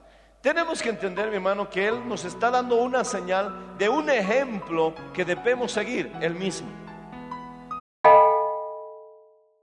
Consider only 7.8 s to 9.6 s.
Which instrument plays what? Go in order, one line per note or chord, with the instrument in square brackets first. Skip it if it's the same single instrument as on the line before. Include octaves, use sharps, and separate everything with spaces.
[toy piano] A4 D#5 F5 G5 G#5 B5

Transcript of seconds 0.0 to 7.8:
tenemos que entender, mi hermano, que Él nos está dando una señal de un ejemplo que debemos seguir, Él mismo.